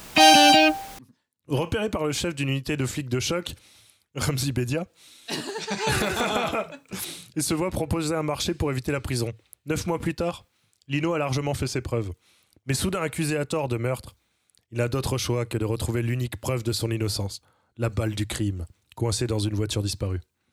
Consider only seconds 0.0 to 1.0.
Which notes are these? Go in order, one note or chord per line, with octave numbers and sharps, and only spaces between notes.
D#4 G5
D4
D#4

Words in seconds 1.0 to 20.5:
Repéré par le chef d'une unité de flics de choc, Ramzi Bedia, il se voit proposer un marché pour éviter la prison. Neuf mois plus tard, Lino a largement fait ses preuves. Mais soudain accusé à tort de meurtre, il n'a d'autre choix que de retrouver l'unique preuve de son innocence, la balle du crime, coincée dans une voiture disparue.